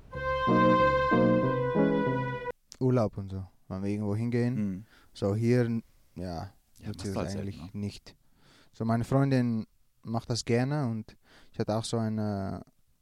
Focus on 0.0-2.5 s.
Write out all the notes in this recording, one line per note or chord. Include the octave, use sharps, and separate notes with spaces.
C#2 C5
B2 F#3 A#3 D#4
C#2
B2 F#3 A#3 D#4
C3 B4
E3 G#3 C#4
C3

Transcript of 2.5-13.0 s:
Urlaub und so. Wenn wir irgendwo hingehen. Hm. So hier, ja, Ja, nutze ich du halt das selten, eigentlich ne? nicht. So meine Freundin macht das gerne und ich hatte auch so eine,